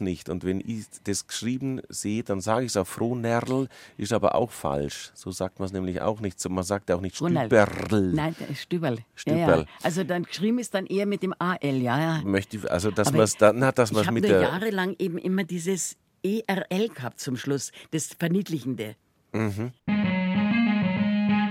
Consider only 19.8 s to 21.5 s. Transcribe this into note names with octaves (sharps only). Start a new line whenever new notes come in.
G#3
F#3
G#3
A#3
G#3
F#3
G#3
G#3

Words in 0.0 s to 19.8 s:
nicht. Und wenn ich das geschrieben sehe, dann sage ich es auch Frohnerl, ist aber auch falsch. So sagt man es nämlich auch nicht. So, man sagt auch nicht Stüberl. Nein, Stüberl. Stüberl. Ja, ja. Also dann geschrieben ist dann eher mit dem AL, ja, ja. Möchte ich, also dass man es dann hat, dass man es mit der. Ich habe jahrelang eben immer dieses ERL gehabt zum Schluss, das Verniedlichende. Mhm,